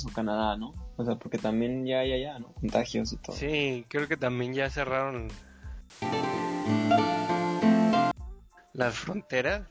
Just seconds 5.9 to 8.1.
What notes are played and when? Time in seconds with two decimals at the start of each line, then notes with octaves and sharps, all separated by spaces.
6.02 C3 F3 D4 G4
6.12 A4 D5
6.23 G4 C5
6.33 F3 D4
6.65 A2 G3 D4
6.91 F5
6.97 F3 D4 A4 D5
7.29 F3 D4
7.61 F3 A3 C4
7.93 C3 F3 D4 C5 F5